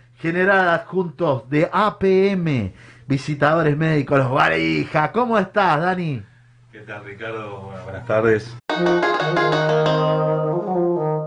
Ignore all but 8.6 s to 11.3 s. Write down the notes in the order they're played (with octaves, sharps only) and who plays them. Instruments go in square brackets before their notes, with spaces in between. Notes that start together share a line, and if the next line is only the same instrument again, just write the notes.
[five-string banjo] D#4 F#4
[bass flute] F3
[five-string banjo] D#4 F#4
F4 G#4
G#4
[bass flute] D#3 [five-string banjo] D#4 F#4
[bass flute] F3
[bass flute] D#3 [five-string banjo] F4 G#4
[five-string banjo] D#4 F#4
A#3
C4
[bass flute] D#3
F3
G#3
F#3
F3
D#3